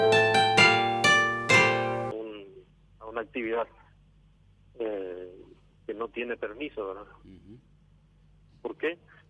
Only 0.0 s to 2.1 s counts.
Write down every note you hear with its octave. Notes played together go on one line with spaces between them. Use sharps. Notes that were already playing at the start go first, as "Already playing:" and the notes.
Already playing: A2 F3 A3 G5
A5
G5
A#2 G3 F5
D5
A#2 G3 C5